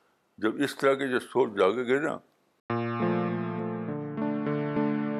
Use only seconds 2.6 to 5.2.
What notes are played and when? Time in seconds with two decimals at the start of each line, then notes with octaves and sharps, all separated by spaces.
2.70 A#2
3.00 F3 A3
3.29 A#2
3.58 F3 A3
3.88 D3
4.17 A3 D4
4.46 D3
4.76 A3 D4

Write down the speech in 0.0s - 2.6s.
جب اس طرح کی جو سوچ جاگے گی نا